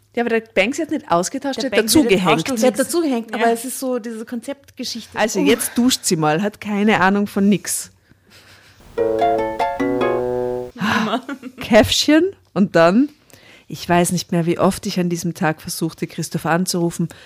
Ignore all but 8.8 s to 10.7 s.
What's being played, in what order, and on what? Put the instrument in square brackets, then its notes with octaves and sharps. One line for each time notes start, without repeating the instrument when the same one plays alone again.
[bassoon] A2 [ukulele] A#4
[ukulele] C#5 F5
A4
C#5 F5 A5
[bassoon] B2 [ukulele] C#4
[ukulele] F4 G#4 C#5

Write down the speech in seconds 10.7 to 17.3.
Käffchen und dann ich weiß nicht mehr, wie oft ich an diesem Tag versuchte, Christoph anzurufen.